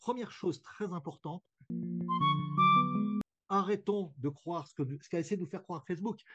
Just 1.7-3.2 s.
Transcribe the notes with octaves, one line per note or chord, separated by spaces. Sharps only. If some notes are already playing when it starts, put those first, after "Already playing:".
Already playing: F3 A#3
F3
F3
C6
D3 C#6
D3
F#3 D6
B3
G#3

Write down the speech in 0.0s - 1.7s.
première chose très importante,